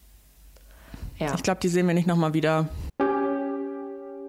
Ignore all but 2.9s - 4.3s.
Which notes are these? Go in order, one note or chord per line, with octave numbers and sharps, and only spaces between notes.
C#4 G4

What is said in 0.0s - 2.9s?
Ja. Ich glaube, die sehen wir nicht nochmal wieder.